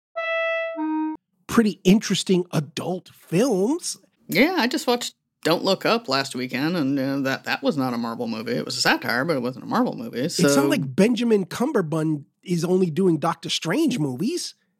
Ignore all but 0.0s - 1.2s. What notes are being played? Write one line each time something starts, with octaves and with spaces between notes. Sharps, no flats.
E5
D#4